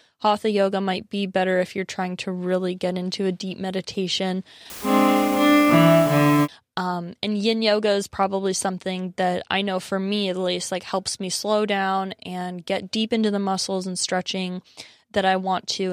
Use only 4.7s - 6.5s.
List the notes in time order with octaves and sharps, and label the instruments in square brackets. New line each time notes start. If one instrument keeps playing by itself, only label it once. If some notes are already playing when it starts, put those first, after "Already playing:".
[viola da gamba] G#3 C4 D4
D4
E3
D3